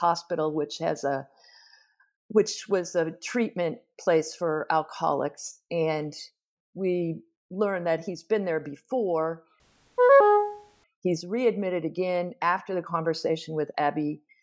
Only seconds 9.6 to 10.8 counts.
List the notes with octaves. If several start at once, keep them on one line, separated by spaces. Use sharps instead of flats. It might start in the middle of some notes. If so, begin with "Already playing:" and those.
B4
C#5
G#4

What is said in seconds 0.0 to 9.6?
Hospital which has a which was a treatment place for alcoholics. And we learned that he's been there before.